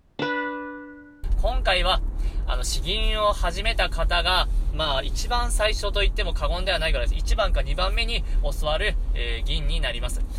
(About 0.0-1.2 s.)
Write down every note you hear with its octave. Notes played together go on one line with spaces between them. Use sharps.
D4 B4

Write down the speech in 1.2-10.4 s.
今回は、あの、詩吟を始めた方が、まあ、一番最初と言っても過言ではないぐらいです。1番か2番目に教わる、えー、銀になります。